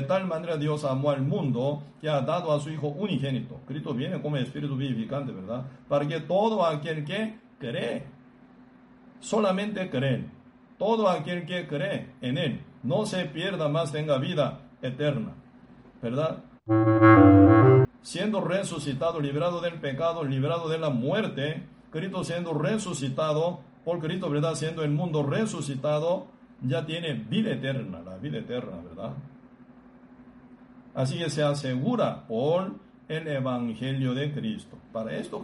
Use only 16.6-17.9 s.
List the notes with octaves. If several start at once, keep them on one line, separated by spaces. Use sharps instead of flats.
A2
A2
A2
G2
A2
C3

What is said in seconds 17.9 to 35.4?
Siendo resucitado, librado del pecado, librado de la muerte, Cristo siendo resucitado, por Cristo, ¿verdad? Siendo el mundo resucitado, ya tiene vida eterna, la vida eterna, ¿verdad? Así que se asegura por el Evangelio de Cristo. Para esto